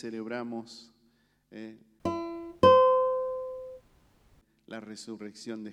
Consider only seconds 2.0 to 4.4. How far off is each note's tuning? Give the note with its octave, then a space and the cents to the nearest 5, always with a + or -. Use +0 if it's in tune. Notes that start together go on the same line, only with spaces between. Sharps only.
E4 +35
C5 -30